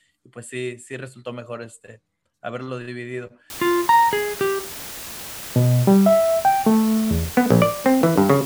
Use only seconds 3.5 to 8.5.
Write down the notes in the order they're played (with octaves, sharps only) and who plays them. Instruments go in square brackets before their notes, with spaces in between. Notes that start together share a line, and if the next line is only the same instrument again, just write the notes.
[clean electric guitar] F4
A#5
G#4
G4
[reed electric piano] B2
G3
E5
G5
A3
E2
[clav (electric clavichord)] B3
A#1
D5
C4
E3
G2
C#3